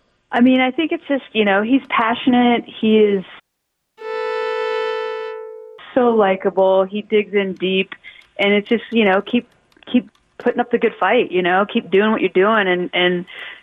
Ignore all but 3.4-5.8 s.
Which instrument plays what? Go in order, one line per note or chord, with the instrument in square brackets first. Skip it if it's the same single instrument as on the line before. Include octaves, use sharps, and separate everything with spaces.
[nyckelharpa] A4 B4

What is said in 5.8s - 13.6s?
so likable. He digs in deep, and it's just you know keep keep putting up the good fight. You know, keep doing what you're doing, and and